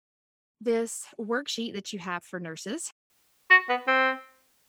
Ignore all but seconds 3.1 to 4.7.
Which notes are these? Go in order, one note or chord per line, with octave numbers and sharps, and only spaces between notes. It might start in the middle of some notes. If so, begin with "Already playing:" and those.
F#4
B3
C4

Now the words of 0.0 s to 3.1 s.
this worksheet that you have for nurses